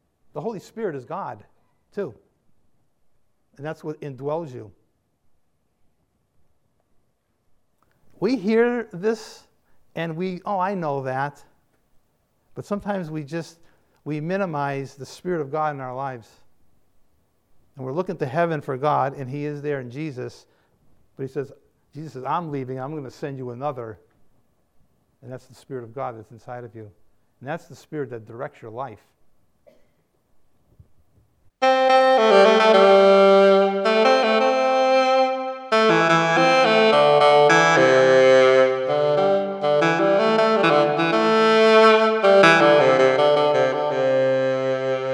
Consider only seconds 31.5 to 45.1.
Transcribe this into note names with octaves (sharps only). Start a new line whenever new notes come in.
C4
C4
A3
G3
A3
A3
G3
A3
C4
A3
C4
A3
E3
E3
C4
A3
D3
D3
E3
C3
D3
G3
D3
E3
G3
A3
A3
G3
E3
D3
E3
A3
G3
E3
D3
C3
C3
D3
D3
C3
D3
C3